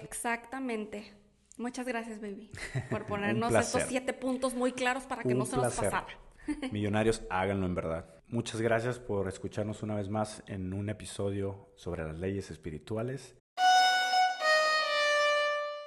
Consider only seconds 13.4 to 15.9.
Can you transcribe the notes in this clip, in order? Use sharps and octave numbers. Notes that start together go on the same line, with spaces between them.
F#5
D#5
D5